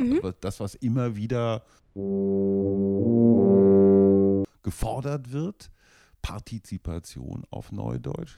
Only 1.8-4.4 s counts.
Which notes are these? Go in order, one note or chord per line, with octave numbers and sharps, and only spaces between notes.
G2
G2
A#2
G2